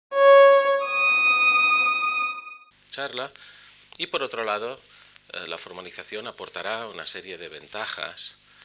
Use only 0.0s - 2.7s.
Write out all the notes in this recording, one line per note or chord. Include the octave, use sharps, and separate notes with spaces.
C#5
D#6